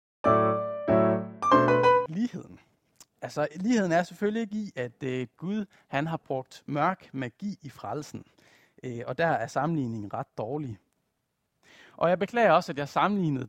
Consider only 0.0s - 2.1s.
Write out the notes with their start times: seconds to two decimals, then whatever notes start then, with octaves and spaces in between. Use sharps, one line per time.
0.24 A2 F#3 A3 E4 D5 D6
0.88 A2 F#3 A3 E4
1.42 D6
1.51 B2 A3 D4 C5 C6
1.68 B4 B5
1.83 B4 B5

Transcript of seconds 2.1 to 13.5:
ligheden. Altså, ligheden er selvfølgelig ikke i, at øh, Gud han har brugt mørk magi i frelsen. Øh, og der er sammenligningen ret dårlig. Og jeg beklager også, at jeg sammenlignede